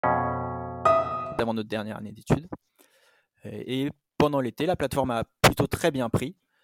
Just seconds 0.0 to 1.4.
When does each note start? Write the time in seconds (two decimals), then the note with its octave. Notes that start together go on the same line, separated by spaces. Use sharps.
0.03 F2 B2 C#4
0.85 E5 D#6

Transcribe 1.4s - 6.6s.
avant notre dernière année d'études. Euh, et pendant l'été, la plateforme a plutôt très bien pris.